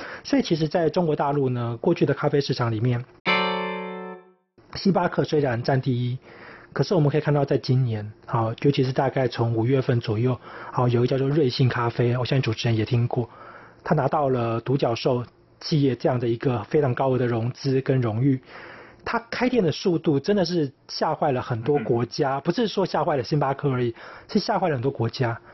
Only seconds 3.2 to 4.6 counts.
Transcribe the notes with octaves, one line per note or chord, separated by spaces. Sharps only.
F#3 A4 C5 D5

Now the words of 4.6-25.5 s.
星巴克虽然占第一。可是我们可以看到，在今年，好，尤其是大概从五月份左右，好，有一个叫做瑞幸咖啡，我相信主持人也听过，他拿到了独角兽企业这样的一个非常高额的融资跟荣誉，他开店的速度真的是吓坏了很多国家，不是说吓坏了星巴克而已，是吓坏了很多国家。